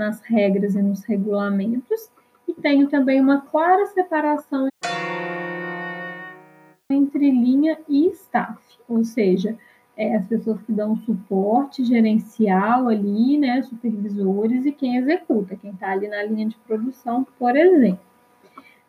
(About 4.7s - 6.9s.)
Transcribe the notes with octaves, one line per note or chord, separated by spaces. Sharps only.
D#3 F3 F#3 F#4 B4 F5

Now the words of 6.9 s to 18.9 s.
entre linha e staff, ou seja, é, as pessoas que dão suporte gerencial ali, né, supervisores, e quem executa, quem está ali na linha de produção, por exemplo.